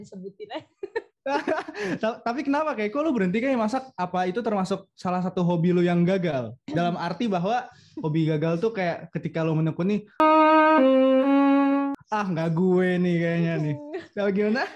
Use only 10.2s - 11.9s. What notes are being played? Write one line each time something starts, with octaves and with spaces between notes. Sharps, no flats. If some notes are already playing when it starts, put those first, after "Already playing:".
Already playing: D#4
C4
C#4